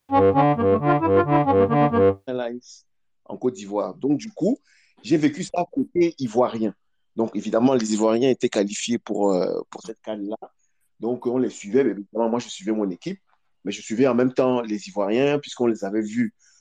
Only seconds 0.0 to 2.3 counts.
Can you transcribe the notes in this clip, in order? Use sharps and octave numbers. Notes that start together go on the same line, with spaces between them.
G2 C#4
D3 C#4
G2 A#3
A3
D3
F4
G2 E4
F4
D3
E4
G2 C#4
A#3
D3 A#3
A#3
G2 A#3